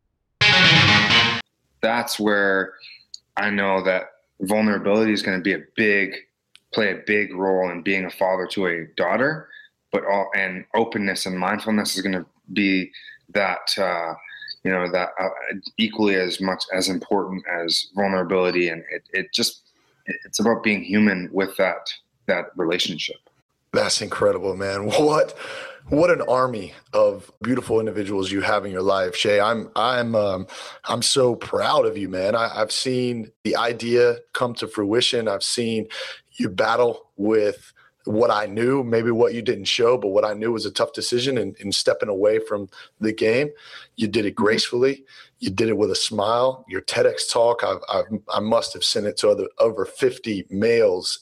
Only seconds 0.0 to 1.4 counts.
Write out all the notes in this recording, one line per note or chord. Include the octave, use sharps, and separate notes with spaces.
G#3
F#3
E3
G#2
G#2
A#2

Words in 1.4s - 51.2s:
That's where I know that vulnerability is going to be a big play a big role in being a father to a daughter, but all and openness and mindfulness is going to be that. Uh, you know that uh, equally as much as important as vulnerability and it, it just it's about being human with that that relationship. That's incredible man. What what an army of beautiful individuals you have in your life Shea. I'm i'm um, i'm so proud of you man. I, i've seen the idea come to fruition. I've seen you battle with what I knew, maybe what you didn't show, but what I knew was a tough decision in, in stepping away from the game. You did it mm-hmm. gracefully. You did it with a smile. Your TEDx talk, I've, I've, i must have sent it to other, over 50 males